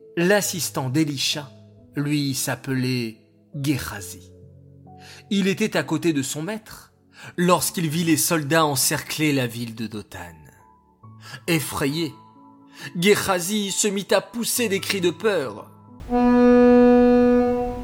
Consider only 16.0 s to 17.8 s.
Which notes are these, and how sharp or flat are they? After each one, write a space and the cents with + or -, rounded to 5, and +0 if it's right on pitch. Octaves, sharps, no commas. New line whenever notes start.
B3 -15